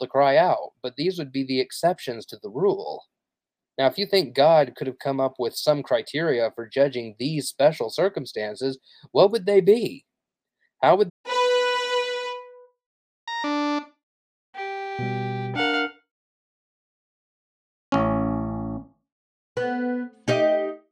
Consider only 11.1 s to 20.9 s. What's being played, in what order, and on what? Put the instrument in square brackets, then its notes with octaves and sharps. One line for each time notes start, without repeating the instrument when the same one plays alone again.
[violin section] B4
[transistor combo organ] A#5
D4
[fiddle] G4
[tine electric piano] B2 G3
[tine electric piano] D4 A#4 [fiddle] F5 F#5
[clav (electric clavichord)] A1 C#4
[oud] B3
D#4 G4 D#5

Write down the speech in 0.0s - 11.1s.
to cry out, but these would be the exceptions to the rule. Now, if you think God could have come up with some criteria for judging these special circumstances, what would they be? How would